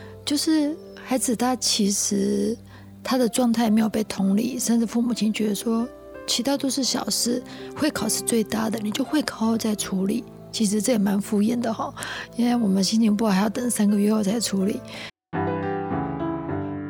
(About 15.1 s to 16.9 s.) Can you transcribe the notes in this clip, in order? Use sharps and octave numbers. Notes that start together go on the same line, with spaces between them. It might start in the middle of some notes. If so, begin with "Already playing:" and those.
G2 E3 F#5
B4
G4
D2 C#3 E3
E4
G2 D3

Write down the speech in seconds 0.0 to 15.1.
就是孩子他其实他的状态没有被同理，甚至父母亲觉得说。其他都是小事，会考是最大的，你就会考后再处理。其实这也蛮敷衍的哈，因为我们心情不好还要等三个月后才处理，